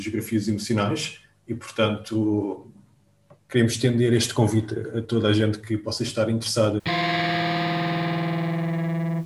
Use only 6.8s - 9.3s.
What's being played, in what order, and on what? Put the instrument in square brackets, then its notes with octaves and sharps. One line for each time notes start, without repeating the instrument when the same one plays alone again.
[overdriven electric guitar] E3 F4